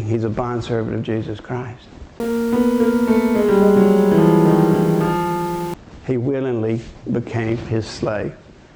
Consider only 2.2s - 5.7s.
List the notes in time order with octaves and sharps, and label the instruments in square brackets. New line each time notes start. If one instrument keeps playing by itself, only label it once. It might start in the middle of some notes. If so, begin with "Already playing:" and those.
Already playing: [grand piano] A#3
B3
A#3
A3
G#3
G3
G#3
F#3
E3
F3
D#3
E3
F3